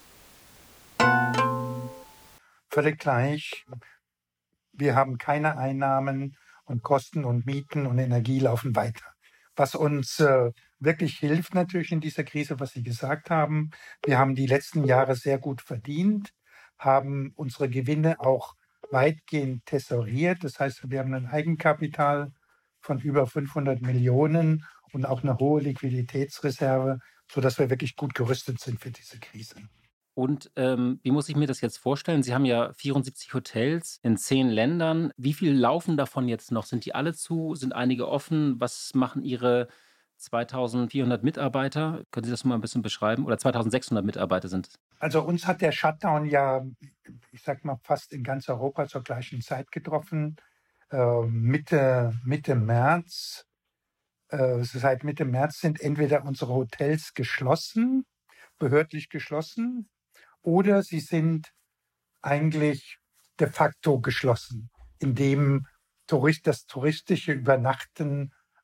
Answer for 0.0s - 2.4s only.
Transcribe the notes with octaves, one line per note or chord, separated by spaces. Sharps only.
B2 A#3 B3 F4 F#5 A5 F#6
C4 A4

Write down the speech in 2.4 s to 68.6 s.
völlig gleich. Wir haben keine Einnahmen und Kosten und Mieten und Energie laufen weiter. Was uns äh, wirklich hilft natürlich in dieser Krise, was Sie gesagt haben. Wir haben die letzten Jahre sehr gut verdient, haben unsere Gewinne auch weitgehend tesoriert. Das heißt, wir haben ein Eigenkapital von über 500 Millionen und auch eine hohe Liquiditätsreserve, sodass wir wirklich gut gerüstet sind für diese Krise. Und ähm, wie muss ich mir das jetzt vorstellen? Sie haben ja 74 Hotels in zehn Ländern. Wie viel laufen davon jetzt noch? Sind die alle zu? Sind einige offen? Was machen Ihre 2400 Mitarbeiter? Können Sie das mal ein bisschen beschreiben? Oder 2600 Mitarbeiter sind es? Also uns hat der Shutdown ja, ich sag mal, fast in ganz Europa zur gleichen Zeit getroffen. Äh, Mitte, Mitte März äh, seit Mitte März sind entweder unsere Hotels geschlossen, behördlich geschlossen, oder sie sind eigentlich de facto geschlossen, indem Tourist, das touristische Übernachten